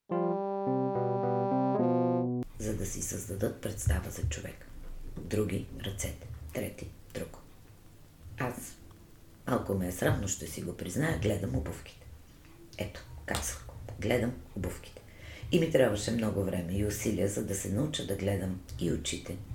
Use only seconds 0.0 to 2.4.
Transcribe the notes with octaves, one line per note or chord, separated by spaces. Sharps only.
F3 G3 F4
C3 C4
B2 B3
B2 B3
C3 C4
G#3
B2 F3 B3